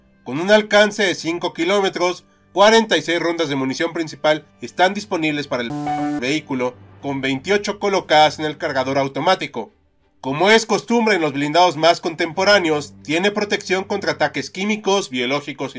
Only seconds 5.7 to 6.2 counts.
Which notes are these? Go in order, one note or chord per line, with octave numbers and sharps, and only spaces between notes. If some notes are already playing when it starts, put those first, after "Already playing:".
Already playing: D3
F#5
D4